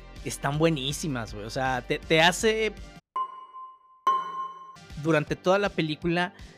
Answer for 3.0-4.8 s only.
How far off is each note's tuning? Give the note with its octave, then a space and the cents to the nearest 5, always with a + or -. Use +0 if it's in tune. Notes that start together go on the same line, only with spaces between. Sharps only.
C6 -10
C6 +20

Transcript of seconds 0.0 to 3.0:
están buenísimas, güey. O sea, te, te hace